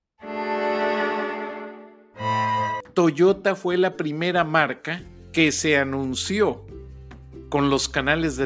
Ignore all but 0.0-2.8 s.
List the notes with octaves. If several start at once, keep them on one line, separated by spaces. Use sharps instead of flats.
A3 D4 F#4 G#4 A4
A2 C5 D#5 B5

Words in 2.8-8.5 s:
Toyota fue la primera marca que se anunció con los canales de